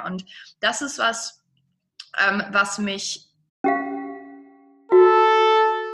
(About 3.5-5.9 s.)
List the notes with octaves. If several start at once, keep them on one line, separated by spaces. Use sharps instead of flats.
C#4 G4 F5
F#4 A4